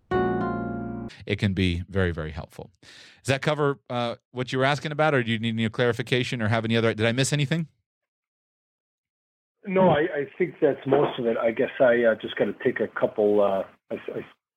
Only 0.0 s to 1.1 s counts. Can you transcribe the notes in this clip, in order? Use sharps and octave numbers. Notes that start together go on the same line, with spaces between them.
A#1 A#2 F3 G#3 C#4 F#4
F4